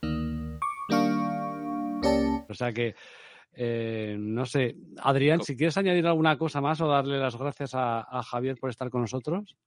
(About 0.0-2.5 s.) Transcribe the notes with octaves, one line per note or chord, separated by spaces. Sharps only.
D2 D#3 A#3
C#6 D6
D#3 G3 A#3 D4 F5 C#6
C#2 A#3 C#4 G4 D5 A5